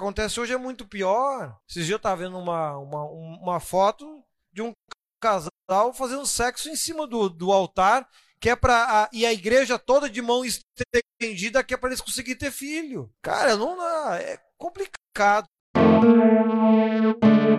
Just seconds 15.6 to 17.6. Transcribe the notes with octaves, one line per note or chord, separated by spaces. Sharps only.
F2 D#3 A3
A#3
D3 G#3 A3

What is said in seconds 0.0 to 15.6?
acontece hoje é muito pior. Esses dias eu estava vendo uma, uma, uma foto de um casal fazendo sexo em cima do, do altar, que é para e a igreja toda de mão estendida, que é para eles conseguirem ter filho. Cara, não é complicado,